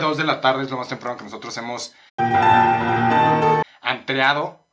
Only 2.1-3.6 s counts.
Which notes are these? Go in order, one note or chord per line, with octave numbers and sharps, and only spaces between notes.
A#2 G5
G5
A#1
A5
A#1 G5
A#2
A#1
G5
A#2
D#3 A5
D#3
A4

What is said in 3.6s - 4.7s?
antreado.